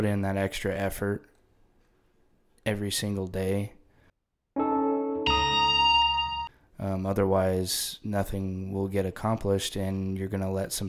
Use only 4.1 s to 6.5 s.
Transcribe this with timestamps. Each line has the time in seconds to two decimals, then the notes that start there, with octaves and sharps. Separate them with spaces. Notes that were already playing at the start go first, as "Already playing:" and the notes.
4.56 C#4 D#4 A4
5.27 C#2 A#5 D#6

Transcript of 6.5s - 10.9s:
um, otherwise, nothing will get accomplished, and you're going to let some